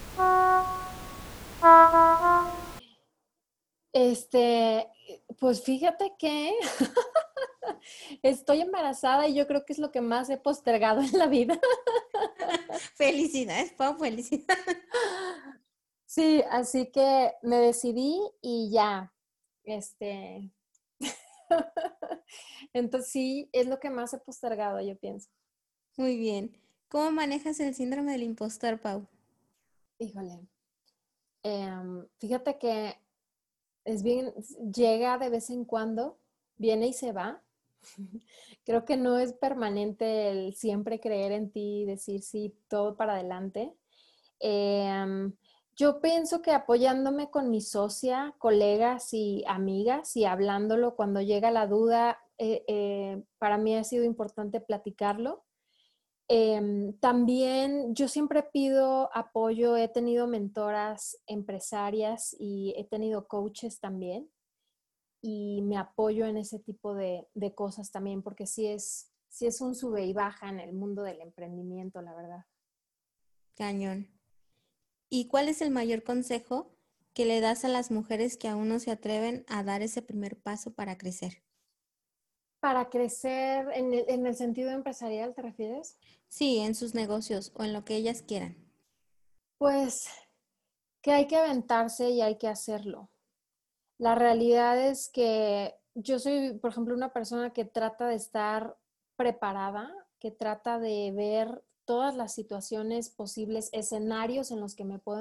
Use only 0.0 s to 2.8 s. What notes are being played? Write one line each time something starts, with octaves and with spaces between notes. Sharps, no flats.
F#4
E4
E4
F4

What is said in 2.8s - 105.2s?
Este, pues fíjate que Estoy embarazada y yo creo que es lo que más he postergado en la vida. Felicidades, Pau, felicidades. Sí, así que me decidí y ya, este, entonces sí, es lo que más he postergado, yo pienso. Muy bien. ¿Cómo manejas el síndrome del impostor, Pau? Híjole, em, fíjate que es bien, llega de vez en cuando, viene y se va, Creo que no es permanente el siempre creer en ti y decir sí, todo para adelante. Em, yo pienso que apoyándome con mi socia, colegas y amigas y hablándolo cuando llega la duda, eh, eh, para mí ha sido importante platicarlo. Em, también yo siempre pido apoyo, he tenido mentoras empresarias y he tenido coaches también y me apoyo en ese tipo de, cosas también, porque sí es, sí es un sube y baja en el mundo del emprendimiento, la verdad. Cañón. ¿Y cuál es el mayor consejo que le das a las mujeres que aún no se atreven a dar ese primer paso para crecer? Para crecer en el, en el sentido empresarial, ¿te refieres? Sí, en sus negocios o en lo que ellas quieran. Pues que hay que aventarse y hay que hacerlo. La realidad es que yo soy, por ejemplo, una persona que trata de estar preparada, que trata de ver todas las situaciones posibles, escenarios en los que me puedo